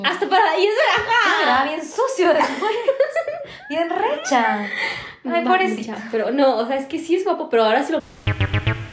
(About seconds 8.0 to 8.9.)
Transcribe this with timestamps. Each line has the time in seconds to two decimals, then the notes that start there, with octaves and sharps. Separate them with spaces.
8.27 G#2
8.40 G2
8.53 G#2
8.67 A2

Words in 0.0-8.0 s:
Hasta para... Y eso miraba bien sucio después. bien recha. Ay, ya, Pero no, o sea, es que sí es guapo, pero ahora si lo